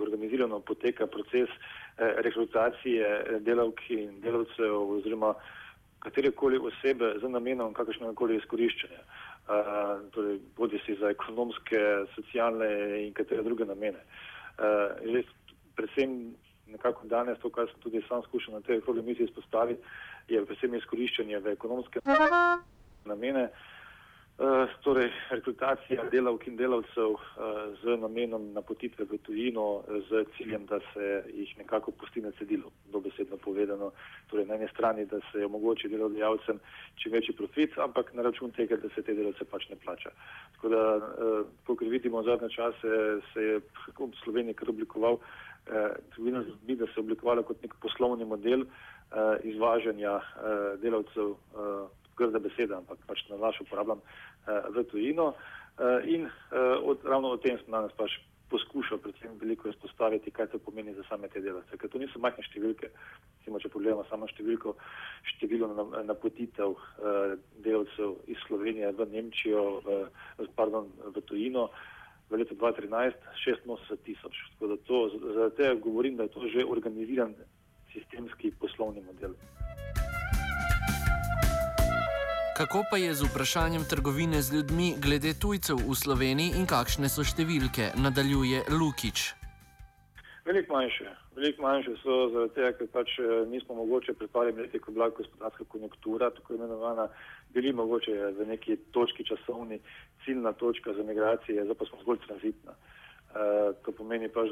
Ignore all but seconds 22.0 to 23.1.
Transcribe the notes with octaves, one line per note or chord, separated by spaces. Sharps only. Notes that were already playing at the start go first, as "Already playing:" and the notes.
C#4
D#5
D#4
D5
F4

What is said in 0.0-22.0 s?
organizirano poteka proces eh, rekrutacije delavk in delavcev oziroma katerekoli osebe za namenom kakršnega koli izkoriščanja torej bodi si za ekonomske, socialne in katere druge namene. Uh, predvsem nekako danes, to, kar sem tudi sam skušal na tej misiji izpostaviti, je predvsem izkoriščanje v ekonomske